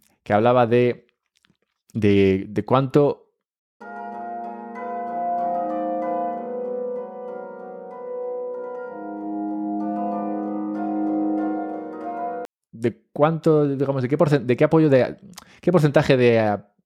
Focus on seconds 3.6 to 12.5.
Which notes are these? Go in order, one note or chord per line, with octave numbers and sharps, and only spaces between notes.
A#2 G#3 A#4
A#4
A#2 G#3
A#2 G#3
A#2 G#3 B4
A#2 F3 G#3
A#2 F3 G#3 F#4
D#4
A#2 F3 G#3 D5
A#2 F3 G#3 B4
B2 F#3
B2 F#3
B2 F#3 B4
B2 F#3 A#4
B2 F#3
B2 F#3 B4
B2 F#3
B2 F#3 A#4
B4
A#4
G#2 F3 G#3
G#2 F3 G#3
G#2 F3 G#3
G#2 F3 G#3 D4
B3
G#2 D#3 F#3 D4
G#2 D#3 F#3
G#2 D#3 F#3 F4
G#2 D#3 F#3
A#2 F#3 F4
A#2 F#3
D#4
A#2 F#3 F4
B4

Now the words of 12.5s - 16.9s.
de cuánto, digamos, de qué, de qué apoyo, de qué porcentaje de